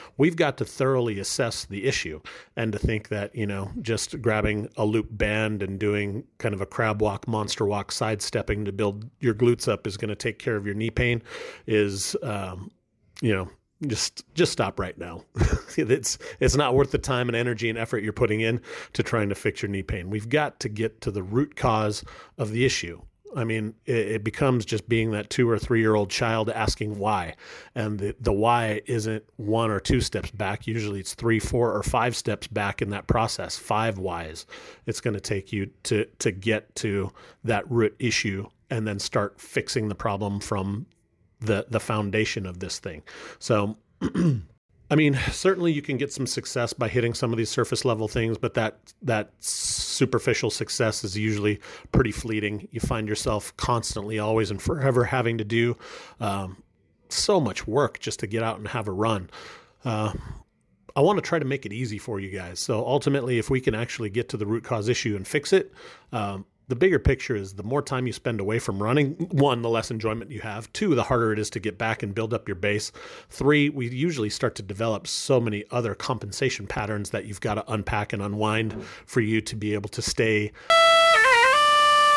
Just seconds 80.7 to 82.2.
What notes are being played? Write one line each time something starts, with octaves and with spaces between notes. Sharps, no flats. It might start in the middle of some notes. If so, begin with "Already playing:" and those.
Already playing: E5
A4
C5
A#4
C5
D5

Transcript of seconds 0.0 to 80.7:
we've got to thoroughly assess the issue, and to think that you know just grabbing a loop band and doing kind of a crab walk, monster walk, sidestepping to build your glutes up is going to take care of your knee pain is um, you know just just stop right now. it's it's not worth the time and energy and effort you're putting in to trying to fix your knee pain. We've got to get to the root cause of the issue. I mean, it, it, becomes just being that two or three year old child asking why. And the, the why isn't one or two steps back. Usually it's three, four, or five steps back in that process, five whys. It's going to take you to, to get to that root issue and then start fixing the problem from the, the foundation of this thing. So, I mean, certainly you can get some success by hitting some of these surface level things, but that that superficial success is usually pretty fleeting. You find yourself constantly, always, and forever having to do um, so much work just to get out and have a run. Uh, I want to try to make it easy for you guys. So ultimately, if we can actually get to the root cause issue and fix it, um, the bigger picture is the more time you spend away from running, one, the less enjoyment you have. Two, the harder it is to get back and build up your base. Three, we usually start to develop so many other compensation patterns that you've got to unpack and unwind for you to be able to stay